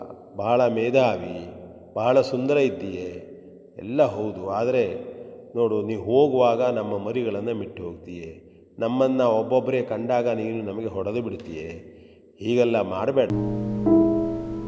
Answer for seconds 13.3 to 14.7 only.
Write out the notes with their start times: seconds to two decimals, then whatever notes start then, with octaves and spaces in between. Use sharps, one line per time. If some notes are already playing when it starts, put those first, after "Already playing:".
Already playing: A#2 G#3 D#4
13.86 E4